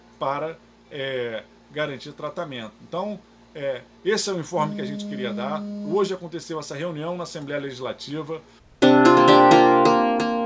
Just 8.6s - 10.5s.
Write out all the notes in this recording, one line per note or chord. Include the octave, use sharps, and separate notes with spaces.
C3 D4
C4 F4
A#3
D4 G4
A#3 F4 A#4
A#3
A#3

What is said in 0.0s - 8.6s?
para é, garantir tratamento. Então, é, esse é o informe que a gente queria dar. Hoje aconteceu essa reunião na Assembleia Legislativa,